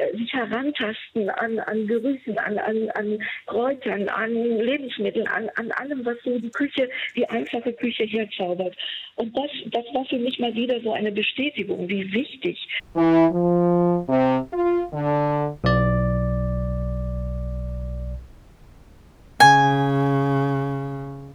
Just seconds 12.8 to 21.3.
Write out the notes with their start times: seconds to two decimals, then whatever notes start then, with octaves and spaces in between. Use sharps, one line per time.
12.96 E3
13.32 F3
14.08 C3
14.53 F4
14.93 D3
15.64 B1 D5
19.40 C#3 G#5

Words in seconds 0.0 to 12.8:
äh, sich herantasten an, an Gerüchen, an, an, an Kräutern, an Lebensmitteln, an, an allem, was so die Küche, die einfache Küche herzaubert. Und das, das war für mich mal wieder so eine Bestätigung, wie wichtig